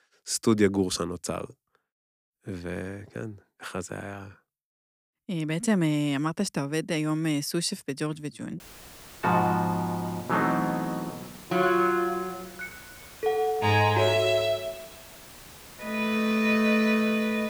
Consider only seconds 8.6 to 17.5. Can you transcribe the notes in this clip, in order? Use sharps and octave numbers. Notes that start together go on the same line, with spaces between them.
G#2 B2 F3 F#4 A5
B2 E3 F#3 A3 C4 D#4
F#3 F4
F#6 C#7
A4 F#5
G#2 G#3 A#5
F#4 A4 C#5 E5
A3 B4 D#5